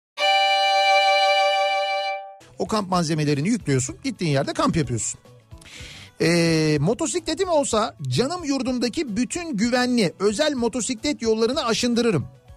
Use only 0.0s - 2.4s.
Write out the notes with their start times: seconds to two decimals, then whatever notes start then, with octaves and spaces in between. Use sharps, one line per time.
0.18 D5 G5